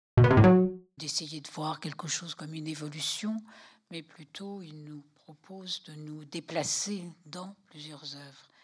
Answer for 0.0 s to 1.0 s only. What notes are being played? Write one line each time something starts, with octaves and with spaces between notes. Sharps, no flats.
B2
B3
C3
A2
F#3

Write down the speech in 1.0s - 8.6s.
d'essayer de voir quelque chose comme une évolution, mais plutôt il nous propose de nous déplacer dans plusieurs œuvres